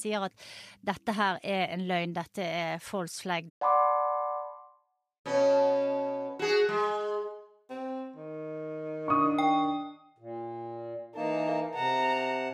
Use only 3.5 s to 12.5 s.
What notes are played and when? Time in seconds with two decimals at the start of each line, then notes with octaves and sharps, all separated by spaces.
3.61 D5 F#5 A5 B5 C6 D6
5.26 B2 C#4
6.39 F#4 G#4
6.69 G#3
7.70 C4
8.16 D#3
9.08 D4 C#6 D#6
9.39 G5
10.18 A#2
11.16 E3 A#3 D#4 A5
11.75 C3 F#5 A5 A#5